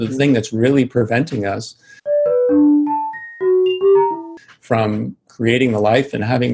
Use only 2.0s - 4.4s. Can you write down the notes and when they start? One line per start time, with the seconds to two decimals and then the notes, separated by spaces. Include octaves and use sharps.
2.06 D5
2.26 B4
2.49 D4
2.87 A5
3.13 A#6
3.41 F#4
3.66 F7
3.81 G4
3.95 A#5
4.11 E4